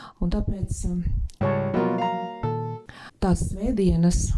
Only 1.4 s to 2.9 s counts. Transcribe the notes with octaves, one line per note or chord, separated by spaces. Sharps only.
C#2 G#2 C#3 G3 C#5 A5
B2 F3 F#3 A#3 F4 F#4 A#4
F5 A#5
A#2 D#3 A4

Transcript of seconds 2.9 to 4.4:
tās svētdienas,